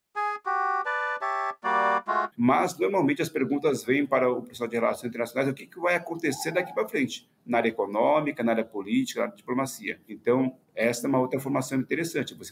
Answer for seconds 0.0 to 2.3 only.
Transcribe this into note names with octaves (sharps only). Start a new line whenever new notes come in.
G#4 G#5
F#4 G4
B4 D5 A5
G4 C#5 E5 A5
G3 A#3 F#4 D5
G#3 A3 F4 F#4